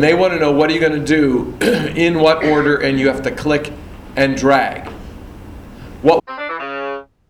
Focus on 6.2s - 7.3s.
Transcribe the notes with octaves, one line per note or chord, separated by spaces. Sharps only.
C4
D4
E3
C#3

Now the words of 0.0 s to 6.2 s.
they want to know what are you going to do, in what order, and you have to click and drag. What